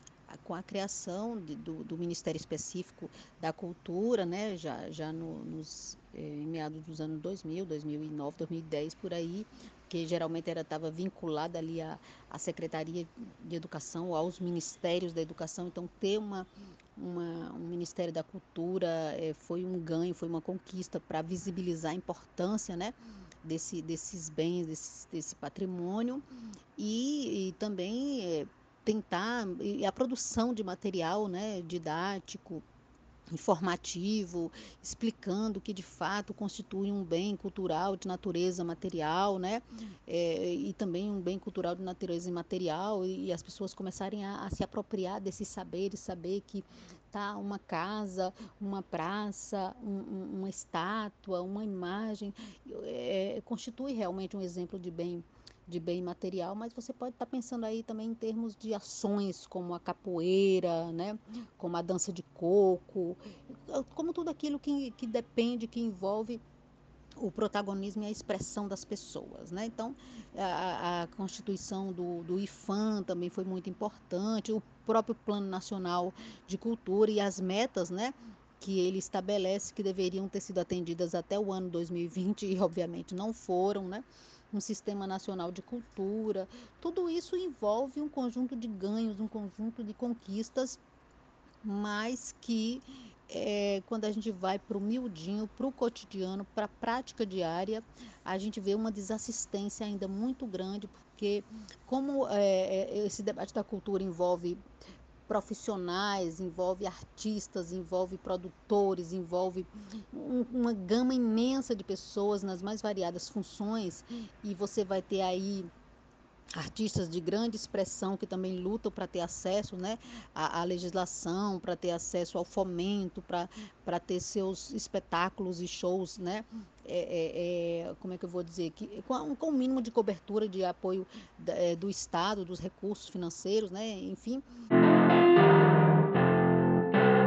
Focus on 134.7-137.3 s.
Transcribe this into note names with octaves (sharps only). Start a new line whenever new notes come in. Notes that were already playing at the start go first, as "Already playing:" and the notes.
Already playing: C3 F3 A3
D#4
F4
F2 D#3 G3 G4
F2 C3 A4
C3 G3 A4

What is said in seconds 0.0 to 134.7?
com a criação de, do, do, Ministério Específico da Cultura, né, já, já no, nos, eh, em meados dos anos 2000, 2009, 2010, por aí, que geralmente era estava vinculada ali à, à Secretaria de Educação, aos Ministérios da Educação. Então, ter uma, uma um Ministério da Cultura eh, foi um ganho, foi uma conquista para visibilizar a importância, né, desse, desses bens, desse, desse patrimônio e, e também eh, tentar e a produção de material, né, didático, informativo, explicando que de fato constitui um bem cultural de natureza material, né? É, e também um bem cultural de natureza imaterial, e, e as pessoas começarem a, a, se apropriar desses saberes, saber que tá uma casa, uma praça, um, uma estátua, uma imagem, é, constitui realmente um exemplo de bem de bem material, mas você pode estar tá pensando aí também em termos de ações como a capoeira, né? como a dança de coco, como tudo aquilo que, que depende, que envolve o protagonismo e a expressão das pessoas. Né? Então, a, a constituição do, do IFAM também foi muito importante, o próprio Plano Nacional de Cultura e as metas né, que ele estabelece que deveriam ter sido atendidas até o ano 2020 e, obviamente, não foram. Né? Um sistema nacional de cultura. Tudo isso envolve um conjunto de ganhos, um conjunto de conquistas, mas que é, quando a gente vai para o miudinho, para o cotidiano, para a prática diária, a gente vê uma desassistência ainda muito grande, porque como é, esse debate da cultura envolve profissionais, envolve artistas, envolve produtores, envolve um, uma gama imensa de pessoas nas mais variadas funções e você vai ter aí artistas de grande expressão que também lutam para ter acesso né, à, à legislação, para ter acesso ao fomento, para ter seus espetáculos e shows, né, é, é, é, como é que eu vou dizer, que, com, com o mínimo de cobertura de apoio da, é, do Estado, dos recursos financeiros, né, enfim,